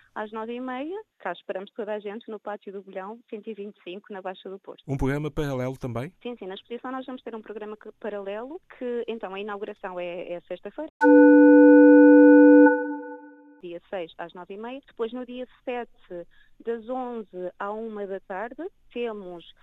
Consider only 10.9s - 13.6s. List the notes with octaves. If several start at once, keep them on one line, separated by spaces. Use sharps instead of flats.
D4 B4